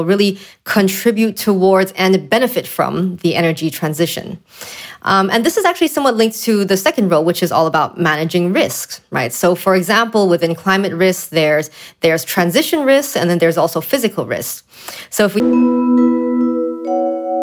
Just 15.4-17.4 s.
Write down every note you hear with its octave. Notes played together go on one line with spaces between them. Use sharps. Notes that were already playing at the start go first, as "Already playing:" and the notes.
Already playing: B3 E4 B4
B3
E4 B4
E4
C#5 F#5